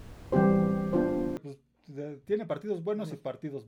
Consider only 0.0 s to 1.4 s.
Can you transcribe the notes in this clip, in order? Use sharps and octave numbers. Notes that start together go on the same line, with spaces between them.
E3 G3 C4 G4 C5
B3 D4 F4 C5